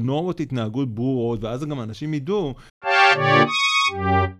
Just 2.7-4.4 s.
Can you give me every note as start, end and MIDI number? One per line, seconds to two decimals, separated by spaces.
2.84 3.13 67
2.84 3.13 73
2.84 3.13 77
2.84 3.13 79
2.84 3.13 81
3.13 3.42 46
3.13 3.42 50
3.13 3.42 67
3.13 3.42 73
3.13 3.42 74
3.47 3.88 85
3.47 3.88 87
3.88 4.24 42
3.88 4.24 67